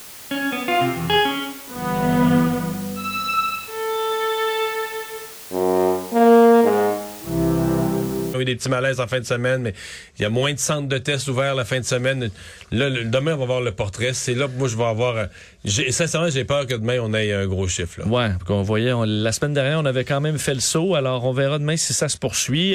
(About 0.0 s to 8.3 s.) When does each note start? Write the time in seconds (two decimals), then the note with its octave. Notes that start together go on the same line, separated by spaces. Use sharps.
0.31 C#4
0.52 B3
0.68 F4
0.81 C3
0.96 E2
1.10 G#4
1.25 C#4
1.71 G1 E3 B3
2.99 E6
3.72 A4
5.52 F#2
6.13 A#3
6.64 G#2
7.23 C2 C3 E3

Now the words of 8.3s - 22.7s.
ont eu des petits malaises en fin de semaine, mais il y a moins de centres de tests ouverts la fin de semaine. Là, demain, on va voir le portrait. C'est là que moi, je vais avoir... euh, sincèrement, j'ai peur que demain, on ait un gros chiffre. Là. Ouais, qu'on voyait, on- la semaine dernière, on avait quand même fait le saut. Alors, on verra demain si ça se poursuit.